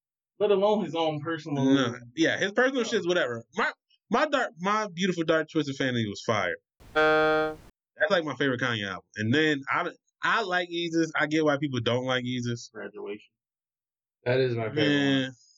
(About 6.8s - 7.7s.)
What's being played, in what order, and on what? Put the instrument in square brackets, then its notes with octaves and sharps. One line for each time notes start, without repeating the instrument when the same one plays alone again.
[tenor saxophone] D#3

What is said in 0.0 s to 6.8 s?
let alone his own personal. No, yeah, his personal shit's whatever. My my dark, my beautiful dark twisted fantasy was fire.